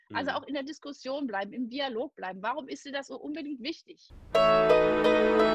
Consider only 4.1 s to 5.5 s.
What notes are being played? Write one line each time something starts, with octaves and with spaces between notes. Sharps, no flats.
E3 A3 D#4 F#4 A4 C#5 E5
B4 D#5
B4 D#5
E5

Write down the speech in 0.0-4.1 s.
Also mhm. Also auch in der Diskussion bleiben, im Dialog bleiben. Warum ist dir das so unbedingt wichtig?